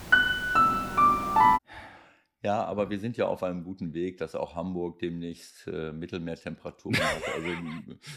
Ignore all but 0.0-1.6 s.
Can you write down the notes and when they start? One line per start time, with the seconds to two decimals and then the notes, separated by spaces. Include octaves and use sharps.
0.12 F#6
0.55 E6
0.97 D6
1.36 A5
1.40 B5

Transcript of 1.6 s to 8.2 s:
ja, aber wir sind ja auf einem guten Weg, dass auch Hamburg demnächst äh, Mittelmeertemperaturen hat. Also